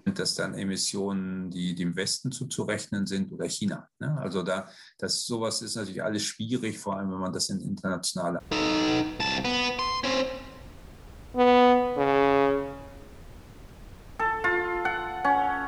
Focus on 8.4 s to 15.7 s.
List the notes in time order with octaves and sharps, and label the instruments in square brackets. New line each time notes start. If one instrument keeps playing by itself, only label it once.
[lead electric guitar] D#4 A4
C2 A5
B3
C6
C4 C#4
[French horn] B3
C#3
[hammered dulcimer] A4
F4
F#5
C#4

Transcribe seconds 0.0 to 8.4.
Und dass dann Emissionen, die dem Westen zuzurechnen sind oder China. Ne? Also da, das sowas ist natürlich alles schwierig, vor allem wenn man das in internationale